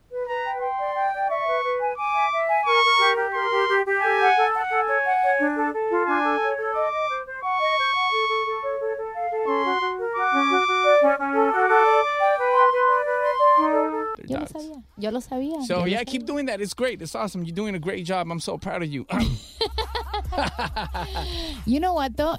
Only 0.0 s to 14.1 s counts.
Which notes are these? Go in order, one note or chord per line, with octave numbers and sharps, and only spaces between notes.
B4
B4 A#5
G5
G5 C6
D5
G5
D5
E5 C#6
B4
B4
G#5
G#5 D6
E5
E5
G#5
A#4 C#6
A#4
G4
G4
A#4 C6
G4
G4
G4
A4 G#5
F#5
A4
F#5
A4 G#5
C#5
F#5
C#5
D4
A4
A4
F4
D4 G#5
A4
C#5
A4
D#5 D6
D#5
C5
C5
F#5 C#6
D#5
C5
F#5
A4
A4
A4
C#5
A4
A4
F5
A4
C#4 C6
F#4
F#4
A#4
F#4 D6
C#4
F#4
F#4
D5
C#4
C#4
A4
F#4 D6
A4
D5
D5
G5
B4
C6
B4
D5
B4
C6
D5
D#4
A4
A4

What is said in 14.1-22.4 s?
their Yo lo dogs. sabía. Yo lo sabía. So lo yeah, sabía. keep doing that. It's great. It's awesome. You're doing a great job. I'm so proud of you. You know what though?